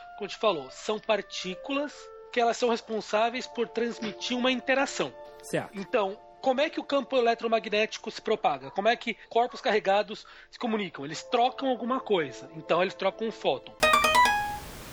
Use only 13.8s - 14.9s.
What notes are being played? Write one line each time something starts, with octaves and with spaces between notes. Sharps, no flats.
D#5
D6
D#5
B5
G#5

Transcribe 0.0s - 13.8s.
como te falou, são partículas que elas são responsáveis por transmitir uma interação. Certo. Então, como é que o campo eletromagnético se propaga? Como é que corpos carregados se comunicam? Eles trocam alguma coisa. Então, eles trocam um fóton.